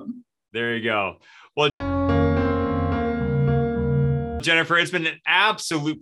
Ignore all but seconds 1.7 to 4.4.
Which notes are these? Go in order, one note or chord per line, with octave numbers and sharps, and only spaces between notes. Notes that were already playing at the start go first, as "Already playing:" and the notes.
F1 C#4
F2 D#3 A#3
F1 C4
F2 D#3
D#2 A#3
C#3 G3
D#2 A#3
C#3 G3
D#2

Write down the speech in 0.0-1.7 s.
them. There you go. Well,